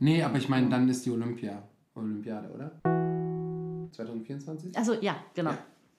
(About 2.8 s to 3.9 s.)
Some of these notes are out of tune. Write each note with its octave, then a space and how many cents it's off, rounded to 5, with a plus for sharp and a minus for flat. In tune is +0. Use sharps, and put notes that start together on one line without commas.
E3 +0 F#4 +0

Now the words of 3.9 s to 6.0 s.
2024? Also ja, genau. Ja.